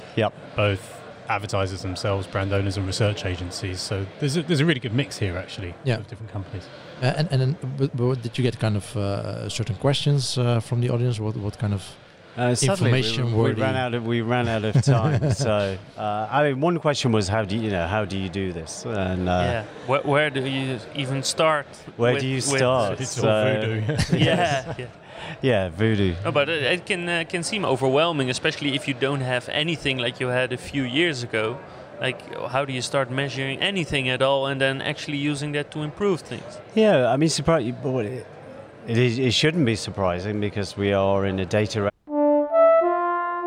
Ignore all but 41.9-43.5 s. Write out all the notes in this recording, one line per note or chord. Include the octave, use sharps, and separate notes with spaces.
D4
E5
F4